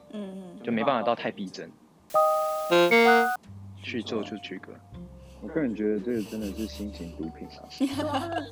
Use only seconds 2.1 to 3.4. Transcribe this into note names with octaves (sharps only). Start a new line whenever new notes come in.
D#5 G5 D#6
F3
A#3 C#7
F#5 D#6 F#6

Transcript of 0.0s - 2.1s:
嗯嗯，就没办法到太逼真，